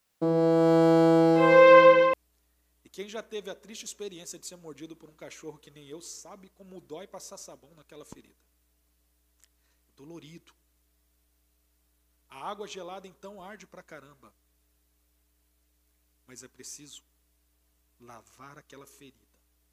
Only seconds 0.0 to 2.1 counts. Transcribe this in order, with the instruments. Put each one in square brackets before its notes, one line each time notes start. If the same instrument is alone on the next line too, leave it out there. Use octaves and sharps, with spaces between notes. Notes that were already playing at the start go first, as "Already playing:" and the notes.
[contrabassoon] E3
[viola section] C5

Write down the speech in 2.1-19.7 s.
E quem já teve a triste experiência de ser mordido por um cachorro que nem eu, sabe como dói passar sabão naquela ferida. Dolorido. A água gelada então arde pra caramba. Mas é preciso lavar aquela ferida.